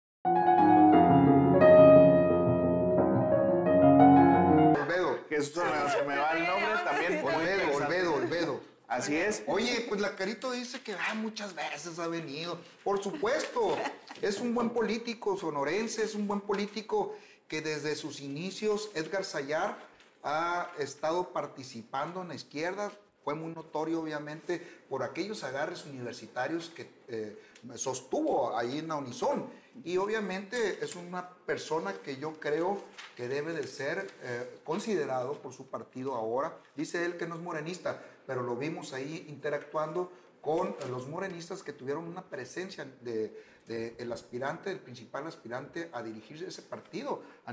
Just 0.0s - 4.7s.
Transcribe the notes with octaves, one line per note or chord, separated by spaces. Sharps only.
F3 F#5
G#5
F3 F#5
G#2 G#5
F#5
G#2
F2 F5
C#3
F2
F#3
C#5
F2 D#5
C#3
F2
F3
F2
C3
F2
F#3
D#5
C2 C#5
C3
D#5
C2 C#5
F3
F#2 D#5
C#3 F5
F#2 F#5
F3 G#5
F#2 F#5
D#3
F5